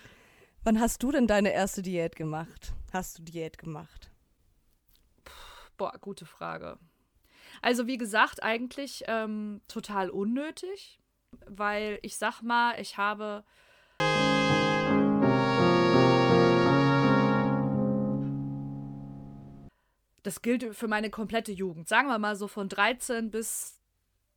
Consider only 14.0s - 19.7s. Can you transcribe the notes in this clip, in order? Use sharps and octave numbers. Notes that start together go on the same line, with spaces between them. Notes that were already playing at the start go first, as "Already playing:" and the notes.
Already playing: D#3 G#4 C5
G#3 C#4
D#3
G#3 C#4
C3 A#4 C#5
F3 A#3
C3
F3 A#3
C#3
G#3 C4
C#3
G#3 C4
C#3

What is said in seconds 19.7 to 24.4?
das gilt für meine komplette Jugend, sagen wir mal so von 13 bis